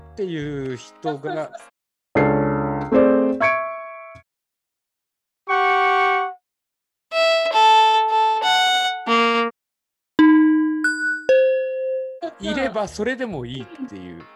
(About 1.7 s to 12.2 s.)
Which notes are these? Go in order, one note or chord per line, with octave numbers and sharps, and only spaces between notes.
C#2 C#4 D4 A4 C7
A3 C4 G#4 C5 D5
E5 C#6 G#6 C#7 D7
G4 F#5 C#6
E5
A4
A4
F#5
A#3
D#4
F#6
C5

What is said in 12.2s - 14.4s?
いればそれでもいいっていう。